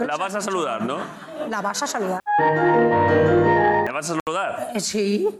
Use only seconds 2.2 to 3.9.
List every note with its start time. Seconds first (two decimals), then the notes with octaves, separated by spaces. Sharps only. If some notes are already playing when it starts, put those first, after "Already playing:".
2.27 G#5
2.38 D#3 A#5
2.56 F4 G#5
2.65 A#5
2.74 A#3
2.90 G2 A#5
3.08 D#3
3.26 F4
3.43 G#3 A#5
3.57 G4 G#5
3.71 A#5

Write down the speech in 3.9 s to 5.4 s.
¿Le vas a saludar? Eh, Sí.